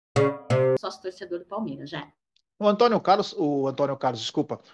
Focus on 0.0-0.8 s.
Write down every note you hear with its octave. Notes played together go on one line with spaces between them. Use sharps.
C#3
C3